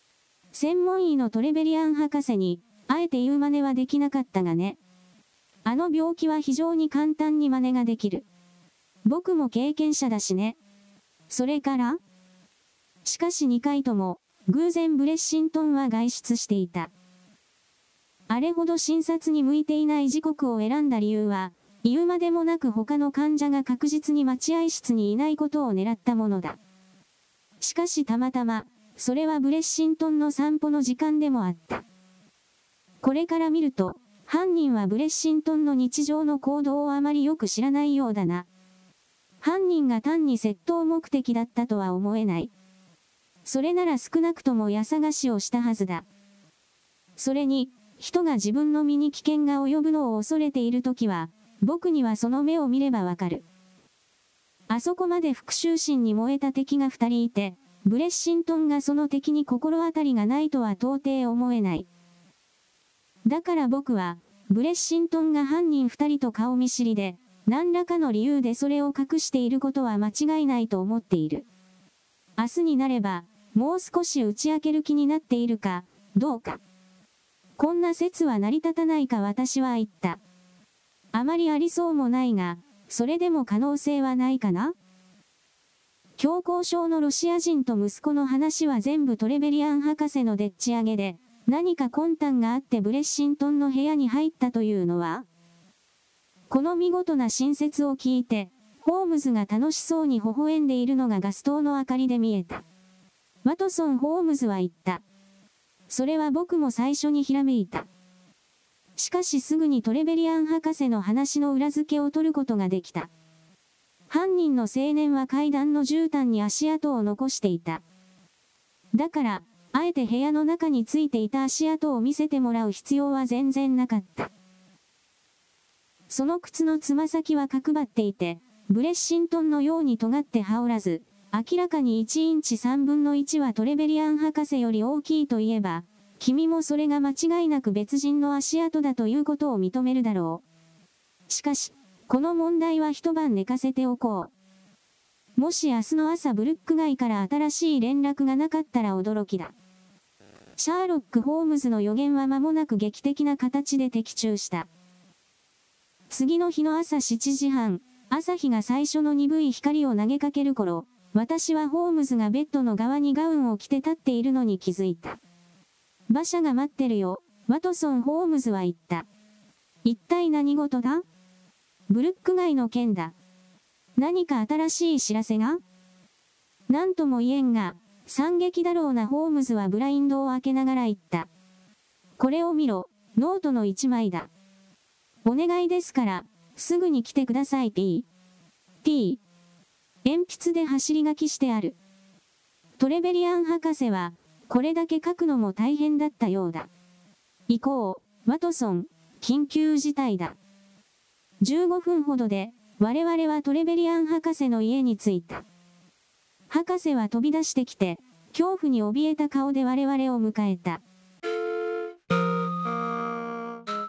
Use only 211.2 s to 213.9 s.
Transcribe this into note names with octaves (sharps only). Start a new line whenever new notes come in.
F4 A4
F3 A#4 D#6
A#3
G#3 E6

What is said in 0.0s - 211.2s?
専門医のトレベリアン博士に、あえて言う真似はできなかったがね。あの病気は非常に簡単に真似ができる。僕も経験者だしね。それから？しかし2回とも、偶然ブレッシントンは外出していた。あれほど診察に向いていない時刻を選んだ理由は、言うまでもなく他の患者が確実に待合室にいないことを狙ったものだ。しかしたまたま、それはブレッシントンの散歩の時間でもあった。これから見ると、犯人はブレッシントンの日常の行動をあまりよく知らないようだな。犯人が単に窃盗目的だったとは思えない。それなら少なくとも家探しをしたはずだ。それに、人が自分の身に危険が及ぶのを恐れているときは、僕にはその目を見ればわかる。あそこまで復讐心に燃えた敵が二人いて、ブレッシントンがその敵に心当たりがないとは到底思えない。だから僕は、ブレッシントンが犯人二人と顔見知りで、何らかの理由でそれを隠していることは間違いないと思っている。明日になれば、もう少し打ち明ける気になっているか、どうか。こんな説は成り立たないか私は言った。あまりありそうもないが、それでも可能性はないかな？強行症のロシア人と息子の話は全部トレベリアン博士のでっち上げで、何か魂胆があってブレッシントンの部屋に入ったというのは？この見事な新説を聞いて、ホームズが楽しそうに微笑んでいるのがガス灯の明かりで見えた。ワトソン・ホームズは言った。それは僕も最初にひらめいた。しかしすぐにトレベリアン博士の話の裏付けを取ることができた。犯人の青年は階段の絨毯に足跡を残していた。だから、あえて部屋の中についていた足跡を見せてもらう必要は全然なかった。その靴のつま先は角張っていて、ブレッシントンのように尖って羽織らず、明らかに1インチ3分の1はトレベリアン博士より大きいといえば、君もそれが間違いなく別人の足跡だということを認めるだろう。しかし、この問題は一晩寝かせておこう。もし明日の朝ブルック街から新しい連絡がなかったら驚きだ。シャーロック・ホームズの予言は間もなく劇的な形で的中した。次の日の朝7時半、朝日が最初の鈍い光を投げかける頃、私はホームズがベッドの側にガウンを着て立っているのに気づいた。馬車が待ってるよ、ワトソン・ホームズは言った。一体何事だブルック街の件だ。何か新しい知らせが？何とも言えんが、惨劇だろうなホームズはブラインドを開けながら言った。これを見ろ、ノートの一枚だ。お願いですから、すぐに来てください T。T。鉛筆で走り書きしてある。トレベリアン博士は、これだけ書くのも大変だったようだ。行こう、ワトソン、緊急事態だ。15分ほどで、我々はトレベリアン博士の家に着いた。博士は飛び出してきて、恐怖に怯えた顔で我々を迎えた。